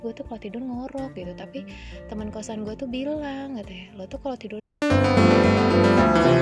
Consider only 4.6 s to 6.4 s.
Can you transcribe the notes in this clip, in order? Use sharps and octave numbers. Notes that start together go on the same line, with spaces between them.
D4
G1 C4
B3
G2 F3 A3
G3
G1 A3
B3
G2 F3 B3
G3
D2 F3
E3
C3 F3 C4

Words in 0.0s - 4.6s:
gue tuh kalau tidur ngorok gitu. Tapi teman kosan gue tuh bilang katanya lo tuh kalau tidur